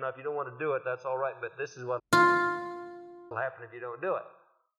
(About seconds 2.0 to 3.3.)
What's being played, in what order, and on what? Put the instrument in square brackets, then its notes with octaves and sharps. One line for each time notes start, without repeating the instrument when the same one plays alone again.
[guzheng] F4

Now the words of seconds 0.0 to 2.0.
Now, if you don't want to do it, that's all right, but this is what